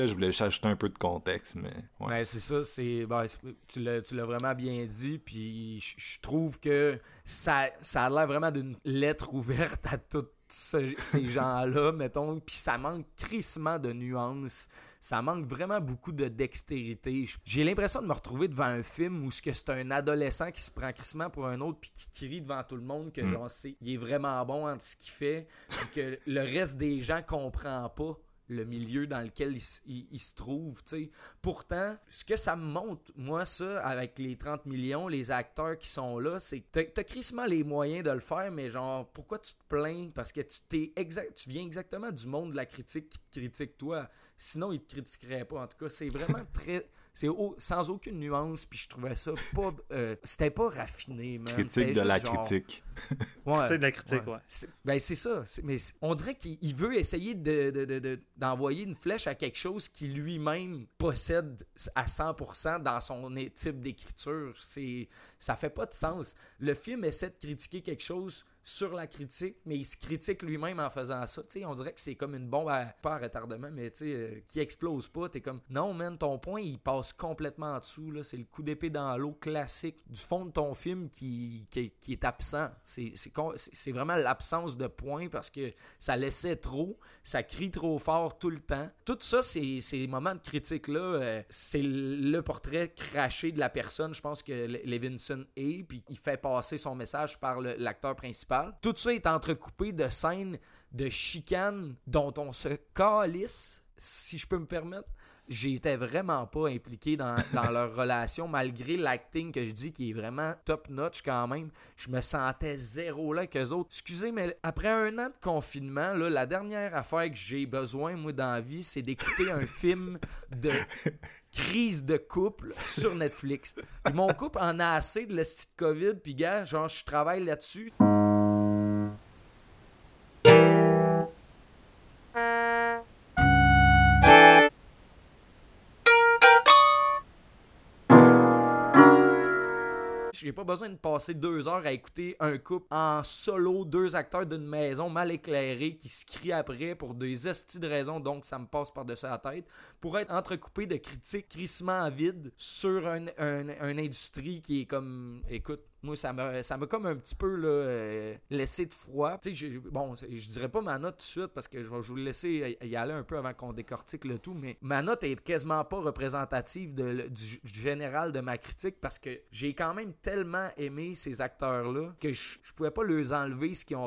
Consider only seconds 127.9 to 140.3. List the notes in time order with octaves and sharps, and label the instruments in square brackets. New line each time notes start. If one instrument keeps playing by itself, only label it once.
[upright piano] G#2
[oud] E3 G3 A#4
[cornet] A#3
[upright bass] C#2 G2 [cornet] F#5
[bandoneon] E3 G5 G#5 [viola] D4 A4
[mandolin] A#4
A#4 B4 G5
D5 C#6 D#6
[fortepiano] B2 E3 B3 [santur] G#3 A#3 D4
[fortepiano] C#3 D4 [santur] E4 F#4 A#4